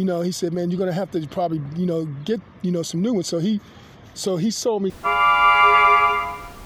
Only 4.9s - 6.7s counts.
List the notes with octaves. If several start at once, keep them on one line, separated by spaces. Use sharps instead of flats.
G#4 D5 F5 B5 D6